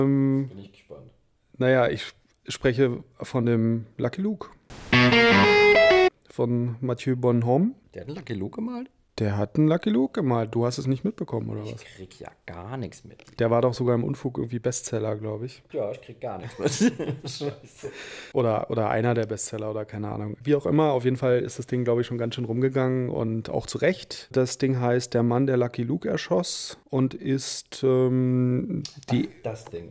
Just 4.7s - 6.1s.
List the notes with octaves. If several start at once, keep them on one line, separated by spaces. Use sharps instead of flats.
B2
A#3
G2
G#4
E5
F#4